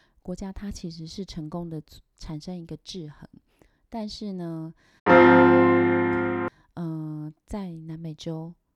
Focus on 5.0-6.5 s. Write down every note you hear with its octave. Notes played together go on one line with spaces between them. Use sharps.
G#2 F3 C4 F4